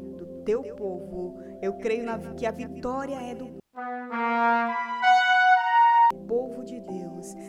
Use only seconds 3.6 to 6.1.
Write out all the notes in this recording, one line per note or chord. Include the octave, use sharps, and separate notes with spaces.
B3
A#3
B5
F#5
A#5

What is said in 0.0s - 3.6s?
do teu povo. Eu creio na, que a vitória é do